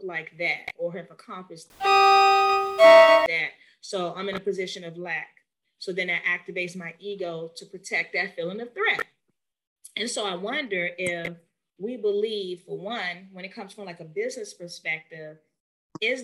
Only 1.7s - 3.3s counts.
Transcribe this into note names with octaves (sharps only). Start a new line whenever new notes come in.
G4 D#6
D#4 E5 C#6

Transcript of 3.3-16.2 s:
that. So i'm in a position of lack so then that activates my ego to protect that feeling of threat. And so I wonder if we believe, for one, when it comes from like a business perspective, is